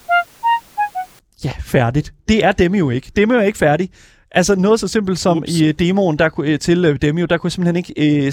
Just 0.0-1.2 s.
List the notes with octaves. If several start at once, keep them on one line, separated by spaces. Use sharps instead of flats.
F5
A#5
G#5
F#5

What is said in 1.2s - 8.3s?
ja, færdigt. Det er Demio ikke. Demio er ikke færdig. Altså noget så simpelt som Ups. i uh, demoen der, kunne- øh, til uh, Demio, der kunne jeg simpelthen ikke uh,